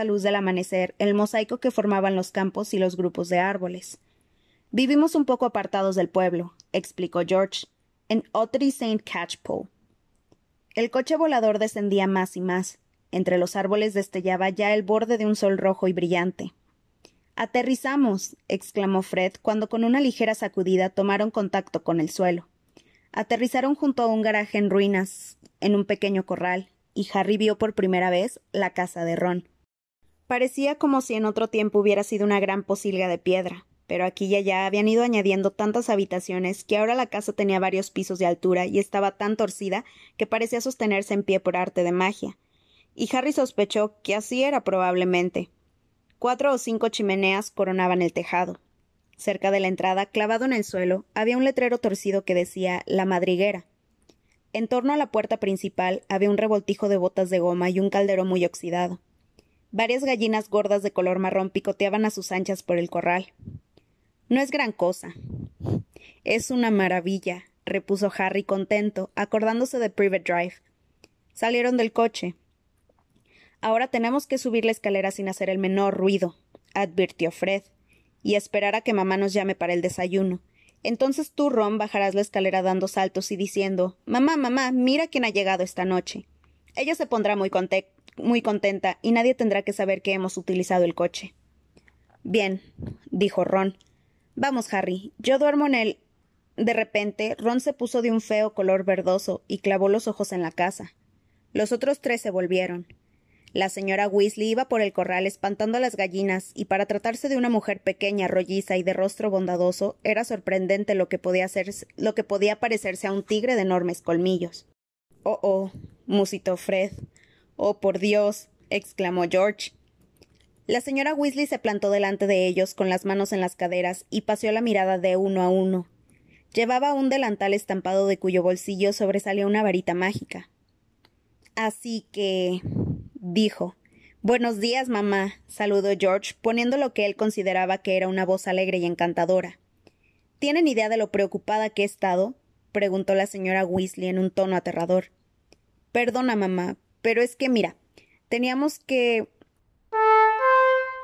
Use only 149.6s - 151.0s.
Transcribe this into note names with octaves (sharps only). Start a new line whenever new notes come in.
A4
C5